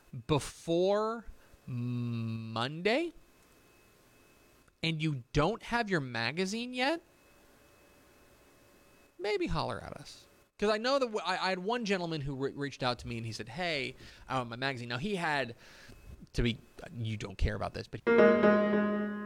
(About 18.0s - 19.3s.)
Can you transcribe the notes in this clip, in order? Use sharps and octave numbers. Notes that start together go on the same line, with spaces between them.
A#3
G#3
G#3
G#3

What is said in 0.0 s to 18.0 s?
before Monday and you don't have your magazine yet, maybe holler at us. Because I know that I, I had one gentleman who re- reached out to me and he said, "Hey, I want my magazine." Now he had to be you don't care about this, but